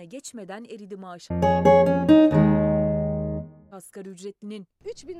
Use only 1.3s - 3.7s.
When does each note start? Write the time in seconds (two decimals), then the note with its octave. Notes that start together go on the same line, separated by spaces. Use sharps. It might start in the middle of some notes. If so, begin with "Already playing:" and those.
Already playing: F2 F3 A#3
1.42 G#4 C#5
1.65 G#4 C#5
1.86 C#4
2.09 D#4
2.31 D#2 D#3 G#3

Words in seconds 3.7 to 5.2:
asgari ücretlinin. 3000